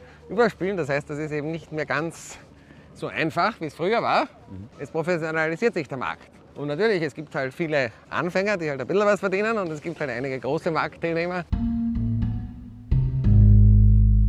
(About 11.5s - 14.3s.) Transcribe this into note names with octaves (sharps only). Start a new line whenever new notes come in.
A#3
A1
B3
C3
G#1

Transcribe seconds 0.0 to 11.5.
überspielen. Das heißt, das ist eben nicht mehr ganz so einfach, wie es früher war. Es professionalisiert sich der Markt. Und natürlich, es gibt halt viele Anfänger, die halt ein bisschen was verdienen und es gibt halt einige große Marktteilnehmer.